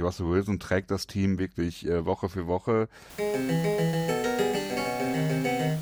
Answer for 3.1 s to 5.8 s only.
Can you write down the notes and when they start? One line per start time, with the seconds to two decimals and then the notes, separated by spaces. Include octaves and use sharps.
3.19 G#3
3.34 C3
3.49 E3
3.64 G#3
3.78 E3
3.93 E3
4.08 B2 A4
4.24 B2 A#4
4.39 G3 G#4
4.54 G3 D4
4.70 B2
4.77 C#4
4.85 B2
5.00 C3
5.14 D#3
5.30 C3
5.44 C3 B3
5.60 D#3